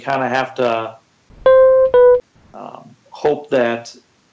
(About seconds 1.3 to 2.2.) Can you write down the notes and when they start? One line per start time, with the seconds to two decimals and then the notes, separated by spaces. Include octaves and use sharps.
1.46 C5
1.94 B4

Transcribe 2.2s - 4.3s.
um, hope that